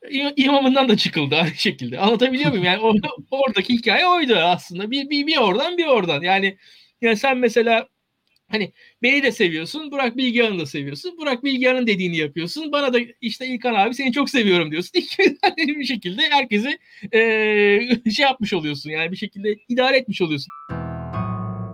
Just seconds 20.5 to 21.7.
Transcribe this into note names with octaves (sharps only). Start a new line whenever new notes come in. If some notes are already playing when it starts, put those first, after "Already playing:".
Already playing: D6 E6
E2 B2 G#3 C4
A#1 A2 F#3 C#6 D#6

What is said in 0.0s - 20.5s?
imamından da çıkıldı aynı şekilde. Anlatabiliyor muyum? Yani or, oradaki hikaye oydu aslında. Bir, bir, bir oradan bir oradan. Yani, yani sen mesela hani beni de seviyorsun. Burak Bilgehan'ı da seviyorsun. Burak Bilgehan'ın dediğini yapıyorsun. Bana da işte İlkan abi seni çok seviyorum diyorsun. Bir şekilde herkesi e, şey yapmış oluyorsun. Yani bir şekilde idare etmiş oluyorsun.